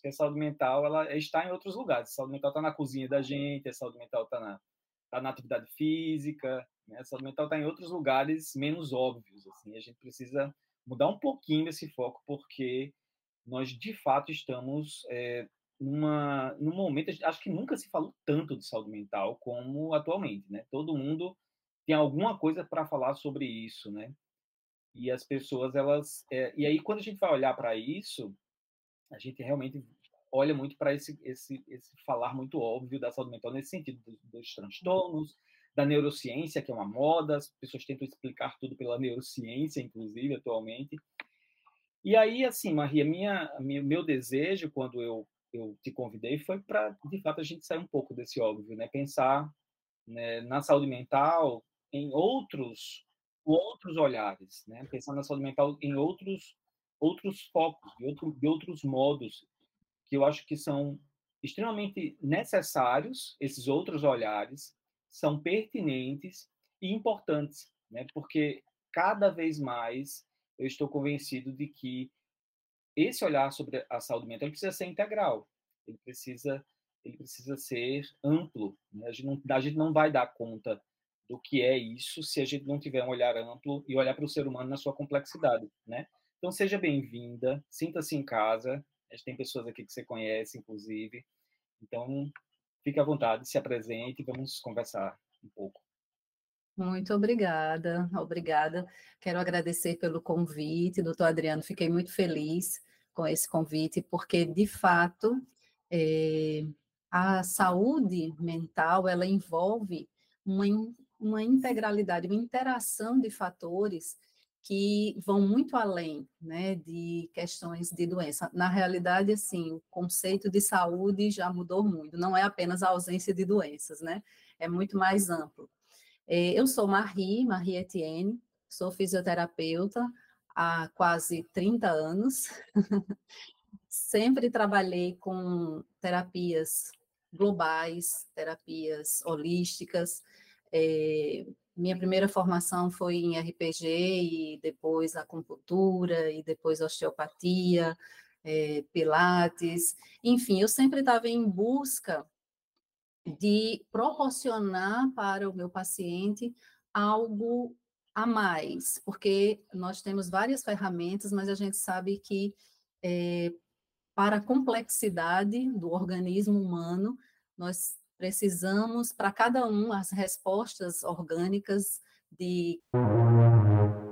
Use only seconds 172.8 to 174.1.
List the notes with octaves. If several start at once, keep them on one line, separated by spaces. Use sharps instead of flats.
B2
G#2
A#2
A#2
G#2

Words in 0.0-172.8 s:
que a saúde mental, ela está em outros lugares. A saúde mental está na cozinha da gente, a saúde mental está na, tá na atividade física, né? A saúde mental está em outros lugares menos óbvios, assim. A gente precisa mudar um pouquinho esse foco, porque nós, de fato, estamos é, numa, num momento, acho que nunca se falou tanto de saúde mental como atualmente, né? Todo mundo tem alguma coisa para falar sobre isso, né? E as pessoas, elas... É, e aí, quando a gente vai olhar para isso, a gente realmente olha muito para esse, esse, esse falar muito óbvio da saúde mental, nesse sentido dos, dos transtornos, da neurociência, que é uma moda, as pessoas tentam explicar tudo pela neurociência, inclusive, atualmente. E aí, assim, Maria, minha, meu desejo, quando eu eu te convidei foi para, de fato, a gente sair um pouco desse óbvio, né? Pensar né, na saúde mental em outros outros olhares, né? Pensar na saúde mental em outros outros focos, de, outro, de outros modos que eu acho que são extremamente necessários. Esses outros olhares são pertinentes e importantes, né? Porque cada vez mais eu estou convencido de que esse olhar sobre a saúde mental precisa ser integral, ele precisa, ele precisa ser amplo. Né? A, gente não, a gente não vai dar conta do que é isso se a gente não tiver um olhar amplo e olhar para o ser humano na sua complexidade, né? Então seja bem-vinda, sinta-se em casa. Tem pessoas aqui que você conhece, inclusive. Então fique à vontade, se apresente e vamos conversar um pouco. Muito obrigada, obrigada. Quero agradecer pelo convite, doutor Adriano. Fiquei muito feliz com esse convite, porque, de fato, é, a saúde mental, ela envolve uma, uma integralidade, uma interação de fatores que vão muito além, né, de questões de doença. Na realidade, assim, o conceito de saúde já mudou muito, não é apenas a ausência de doenças, né, é muito mais amplo. É, eu sou Marie, Marie Etienne, sou fisioterapeuta há quase 30 anos. Sempre trabalhei com terapias globais, terapias holísticas. É, minha primeira formação foi em RPG e depois acupuntura e depois osteopatia, é, pilates. Enfim, eu sempre estava em busca de proporcionar para o meu paciente algo a mais, porque nós temos várias ferramentas, mas a gente sabe que é, para a complexidade do organismo humano, nós precisamos, para cada um, as respostas orgânicas de